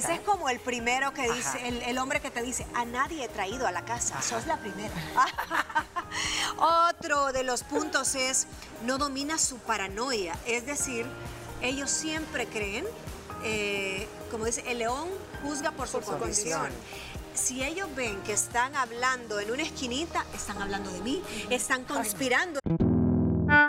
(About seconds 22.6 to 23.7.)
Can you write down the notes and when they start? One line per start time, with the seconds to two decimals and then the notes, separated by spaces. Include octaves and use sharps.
22.66 G2 E3
22.80 E2 G#2 B2
23.50 D4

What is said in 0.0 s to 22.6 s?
Ese es como el primero que Ajá. dice, el, el hombre que te dice, a nadie he traído a la casa, sos la primera. Otro de los puntos es, no domina su paranoia, es decir, ellos siempre creen, eh, como dice, el león juzga por, su, su condición. condición. Si ellos ven que están hablando en una esquinita, están hablando de mí, están conspirando